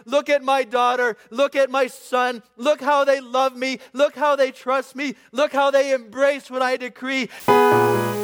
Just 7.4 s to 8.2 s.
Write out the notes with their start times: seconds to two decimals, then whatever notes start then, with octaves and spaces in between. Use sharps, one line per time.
7.48 B3 G#4 B4
7.71 A#2
7.94 G#3